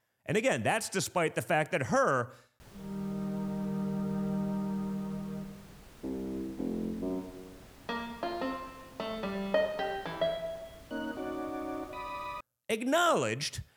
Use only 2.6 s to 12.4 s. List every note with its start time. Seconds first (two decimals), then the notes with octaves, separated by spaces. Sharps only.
2.73 D#3 G3
6.03 C2
6.58 F1
7.01 F#2
7.89 A#3
8.23 F4
8.41 C4
9.00 A3
9.23 G3
9.54 D#5
9.79 G4
10.05 E3
10.21 E5
10.91 A#3 C#4 D#4 F#6
11.17 C#4 D#4 F#4 D5
11.93 D5 B5 D#6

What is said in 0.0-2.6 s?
And again, that's despite the fact that Hur